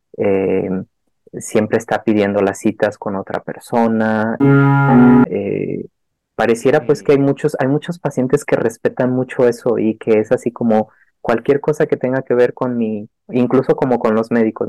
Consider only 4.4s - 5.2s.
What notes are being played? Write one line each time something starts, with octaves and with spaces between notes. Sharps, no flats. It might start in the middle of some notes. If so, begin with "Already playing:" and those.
Already playing: C#3
B2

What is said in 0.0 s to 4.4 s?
eh, siempre está pidiendo las citas con otra persona.